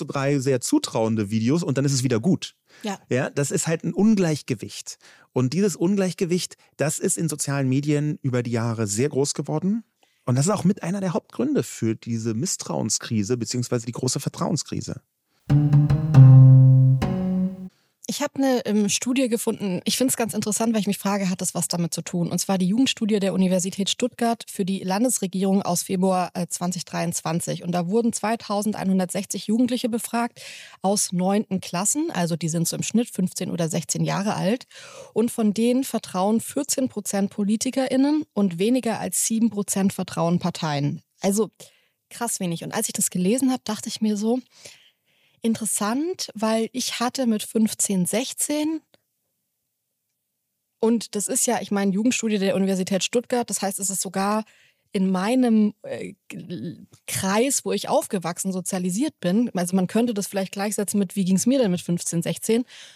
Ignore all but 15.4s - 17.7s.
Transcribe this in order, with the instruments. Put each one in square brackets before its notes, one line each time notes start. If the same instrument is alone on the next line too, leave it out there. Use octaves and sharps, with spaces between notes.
[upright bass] D3
D3
D#3
C3
F#3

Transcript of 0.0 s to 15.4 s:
drei sehr zutrauende Videos und dann ist es wieder gut. Ja. Ja, das ist halt ein Ungleichgewicht. Und dieses Ungleichgewicht, das ist in sozialen Medien über die Jahre sehr groß geworden. Und das ist auch mit einer der Hauptgründe für diese Misstrauenskrise beziehungsweise die große Vertrauenskrise.